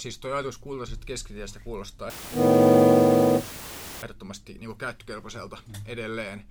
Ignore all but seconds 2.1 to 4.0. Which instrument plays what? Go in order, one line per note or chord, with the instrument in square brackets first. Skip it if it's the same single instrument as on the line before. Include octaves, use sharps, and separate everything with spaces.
[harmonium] A2 D#3 B3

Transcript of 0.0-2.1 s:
siis tuo ajatus kultaisesta keskitiestä kuulostaa